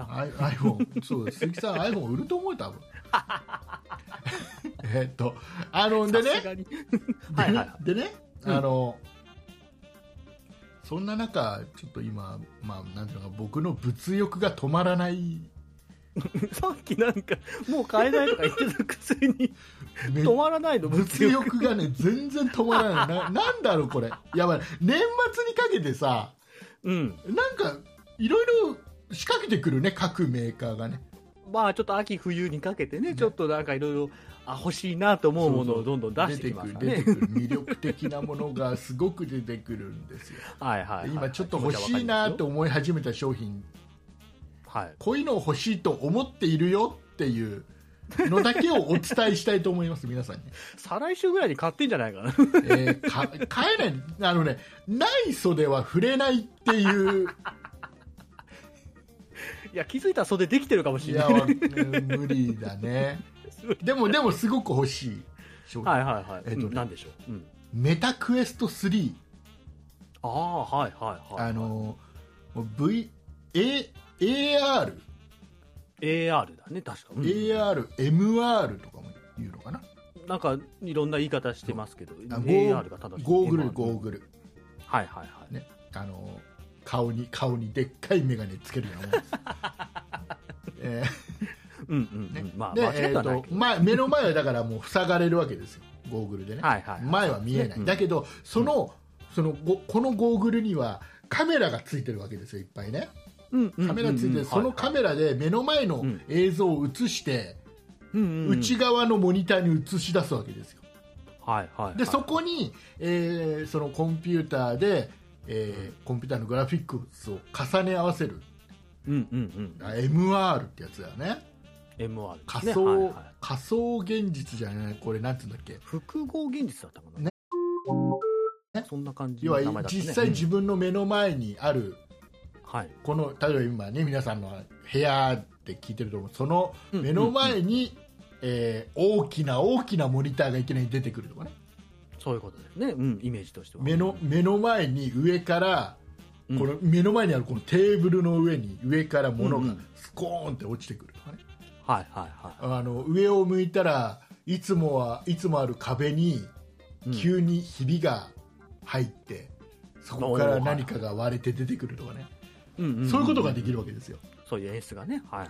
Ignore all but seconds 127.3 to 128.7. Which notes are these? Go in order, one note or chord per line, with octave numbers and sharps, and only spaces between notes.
F4
C3 F#3 C4 D#4
A4